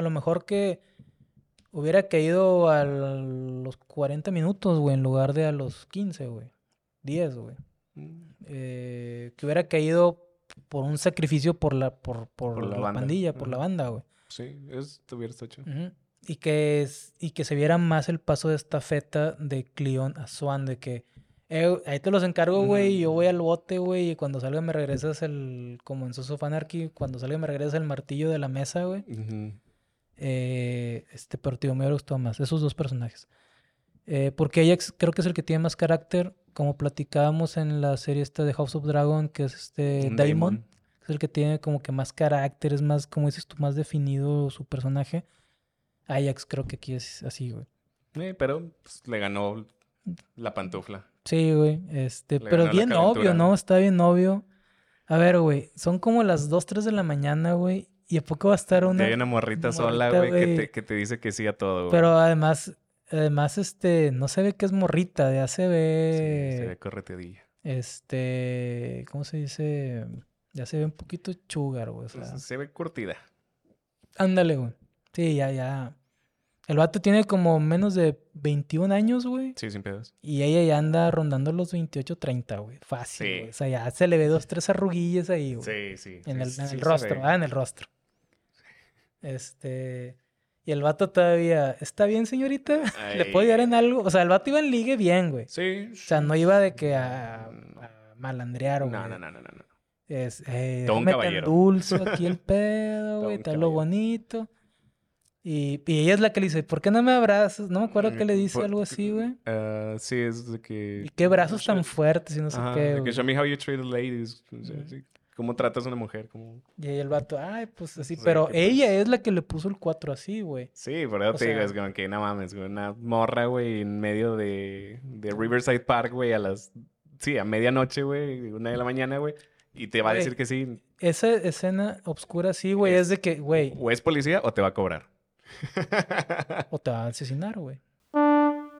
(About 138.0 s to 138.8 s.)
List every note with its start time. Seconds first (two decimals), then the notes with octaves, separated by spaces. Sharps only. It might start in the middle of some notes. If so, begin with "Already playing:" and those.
138.15 D4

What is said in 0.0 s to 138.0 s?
A lo mejor que hubiera caído a los 40 minutos, güey, en lugar de a los 15, güey. 10, güey. Mm. Eh, que hubiera caído por un sacrificio por la, por, por, la, pandilla, por la banda, güey. Sí, eso hubiera estado hecho. Y que, es, y que se viera más el paso de esta feta de Cleon a Swan, de que eh, ahí te los encargo, güey, yo voy al bote, güey, y cuando salga me regresas el, como en Soso Anarchy, cuando salga me regresas el martillo de la mesa, güey. Eh, este partido me gustó más, esos dos personajes. Eh, porque Ajax creo que es el que tiene más carácter, como platicábamos en la serie esta de House of Dragon, que es este Daemon, es el que tiene como que más carácter, es más, como dices tú, más definido su personaje. Ajax creo que aquí es así, güey. Sí, pero pues, le ganó la pantufla. Sí, güey. Este, pero bien obvio, ¿no? Está bien obvio. A ver, güey, son como las 2, 3 de la mañana, güey. ¿Y a poco va a estar una... Hay una morrita, sola, güey, que te, que te, dice que sí a todo, güey. Pero además, además, este, no se ve que es morrita, ya se ve... Sí, se ve correteadilla. Este, ¿cómo se dice? Ya se ve un poquito chugar, güey. O sea... Se ve curtida. Ándale, güey. Sí, ya, ya. El vato tiene como menos de 21 años, güey. Sí, sin pedos. Y ella ya anda rondando los 28, 30, güey. Fácil. Sí. O sea, ya se le ve dos, tres arruguillas ahí, güey. Sí, sí. En el, en el rostro, ah, en el rostro. Este. Y el vato todavía, ¿está bien, señorita? ¿Le puedo ayudar en algo? O sea, el vato iba en ligue bien, güey. Sí. O sea, no iba de que a, malandrear, güey. No, no, no, no, no. Es, eh, Don caballero. dulce aquí el pedo, güey, está lo bonito. Y, y, ella es la que le dice, ¿por qué no me abrazas? No me acuerdo qué le dice, algo así, güey. Uh, sí, es de que... ¿Y qué brazos tan fuertes y no sé qué, que show me how you treat a ladies. ¿Cómo tratas a una mujer? ¿Cómo... Y ahí el vato, ay, pues así. pero ella es la que le puso el 4 así, güey. Sí, por eso te digo, es como que no mames, güey. Una morra, güey, en medio de, de Riverside Park, güey, a las... Sí, a medianoche, güey, una de la mañana, güey. Y te va a decir que sí. Esa escena obscura, sí, güey, es de que, güey... O es policía o te va a cobrar o te va a asesinar, güey.